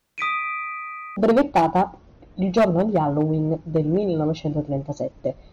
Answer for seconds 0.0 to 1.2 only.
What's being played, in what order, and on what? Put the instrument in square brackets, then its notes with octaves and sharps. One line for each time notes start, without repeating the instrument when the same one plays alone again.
[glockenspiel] D#6 B6 D7 D#7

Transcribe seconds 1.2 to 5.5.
brevettata il giorno di Halloween del 1937